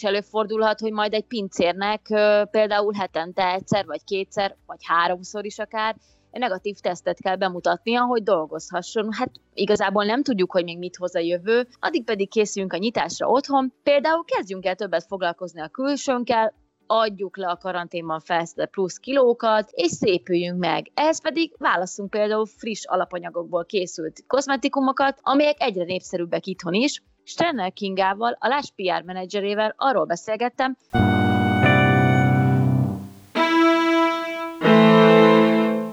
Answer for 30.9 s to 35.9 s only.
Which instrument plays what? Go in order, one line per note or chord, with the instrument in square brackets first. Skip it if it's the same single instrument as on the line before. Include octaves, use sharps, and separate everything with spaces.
[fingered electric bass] G2 A#2 [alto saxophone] F#5
[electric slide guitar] C3 E4 D5
[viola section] E4
E3 A3 C5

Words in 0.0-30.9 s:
előfordulhat, hogy majd egy pincérnek például hetente egyszer, vagy kétszer, vagy háromszor is akár negatív tesztet kell bemutatnia, hogy dolgozhasson. Hát igazából nem tudjuk, hogy még mit hoz a jövő, addig pedig készüljünk a nyitásra otthon. Például kezdjünk el többet foglalkozni a külsőnkkel, adjuk le a karanténban felszedett plusz kilókat, és szépüljünk meg. Ehhez pedig válaszunk például friss alapanyagokból készült kozmetikumokat, amelyek egyre népszerűbbek itthon is. Strenner Kingával, a Lás PR menedzserével arról beszélgettem,